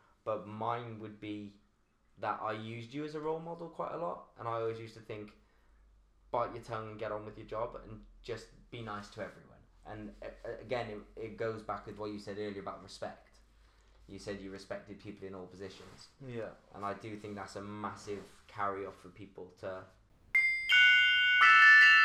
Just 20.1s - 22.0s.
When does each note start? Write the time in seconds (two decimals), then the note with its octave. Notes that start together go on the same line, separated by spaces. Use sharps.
20.35 C7
20.69 F#6 C#7 F7 G7
21.41 D6 E6 A6 B6 E7
21.62 A6
21.81 B6 E7 F7